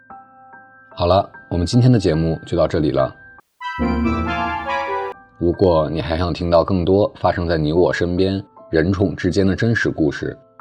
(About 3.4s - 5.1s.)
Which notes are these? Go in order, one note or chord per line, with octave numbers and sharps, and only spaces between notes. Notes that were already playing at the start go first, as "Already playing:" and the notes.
B5 E6 G6
D2 F3 A#3 C4 F4 D7
E2 A#2 E4 D6 E6
F5 G#5 A5 C6 D6 F6
C#5 G#5 A#5 B5 D6
G4 B4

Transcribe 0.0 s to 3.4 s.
好了，我们今天的节目就到这里了。